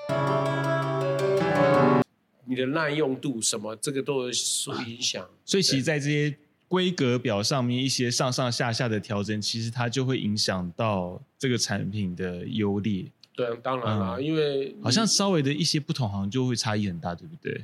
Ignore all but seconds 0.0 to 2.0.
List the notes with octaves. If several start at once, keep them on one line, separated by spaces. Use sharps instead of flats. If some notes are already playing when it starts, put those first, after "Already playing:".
Already playing: D4
C#3 E4
G4
E4
E4
G4
F#3
G3
E3 G3
D3 C#4
C#3
B2 G3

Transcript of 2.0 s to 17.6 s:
你的耐用度什么，这个都有所影响。所以，其实，在这些规格表上面，一些上上下下的调整，其实它就会影响到这个产品的优劣。对，当然啦，嗯、因为好像稍微的一些不同，好像就会差异很大，对不对？